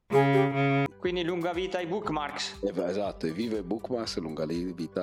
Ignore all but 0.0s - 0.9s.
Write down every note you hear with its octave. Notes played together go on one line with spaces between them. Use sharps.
C#3 G#4
G4
C#3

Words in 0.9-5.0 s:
quindi lunga vita ai bookmarks. Eh, esatto e vive bookmarks lunga vita